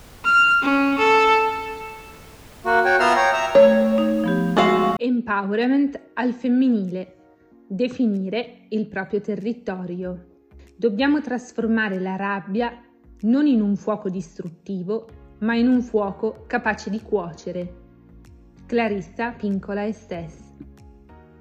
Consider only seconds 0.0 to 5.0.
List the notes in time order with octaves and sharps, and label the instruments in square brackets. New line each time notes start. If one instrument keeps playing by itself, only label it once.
[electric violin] F6
C#4
A4
[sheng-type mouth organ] A#3 F#4
F#4 C#5 G5
B3 F4 E5 A#5 C6 F6
C#5 G5 A#5
E5 A#5
[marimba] A3 [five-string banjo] C#5
[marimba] D#4
F3 B3 G4
[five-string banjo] G#3 F#4 F5 [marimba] E6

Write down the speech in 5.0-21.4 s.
Empowerment al femminile. Definire il proprio territorio. Dobbiamo trasformare la rabbia non in un fuoco distruttivo, ma in un fuoco capace di cuocere. Clarissa Pincola Estes.